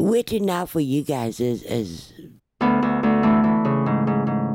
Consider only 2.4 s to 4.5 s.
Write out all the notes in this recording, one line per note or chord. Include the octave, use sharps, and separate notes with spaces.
D2 B3
D2
D2
E3 A3
E3
C#3
G#2
G#2
G#2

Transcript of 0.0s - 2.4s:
Where to now for you guys as, as